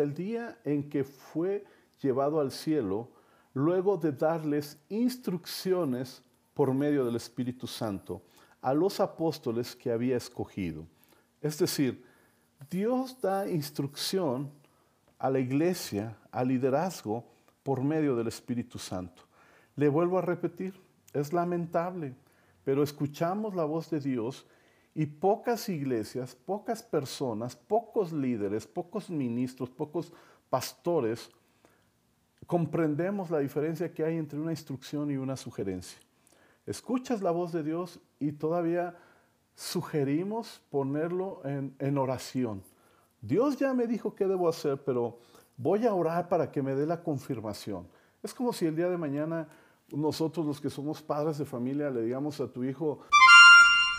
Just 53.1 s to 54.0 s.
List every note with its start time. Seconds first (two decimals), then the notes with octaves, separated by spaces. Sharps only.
53.13 D6
53.20 C6
53.28 F6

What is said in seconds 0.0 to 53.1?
el día en que fue llevado al cielo, luego de darles instrucciones por medio del Espíritu Santo a los apóstoles que había escogido. Es decir, Dios da instrucción a la iglesia, al liderazgo, por medio del Espíritu Santo. Le vuelvo a repetir, es lamentable pero escuchamos la voz de Dios y pocas iglesias, pocas personas, pocos líderes, pocos ministros, pocos pastores comprendemos la diferencia que hay entre una instrucción y una sugerencia. Escuchas la voz de Dios y todavía sugerimos ponerlo en, en oración. Dios ya me dijo qué debo hacer, pero voy a orar para que me dé la confirmación. Es como si el día de mañana nosotros los que somos padres de familia le digamos a tu hijo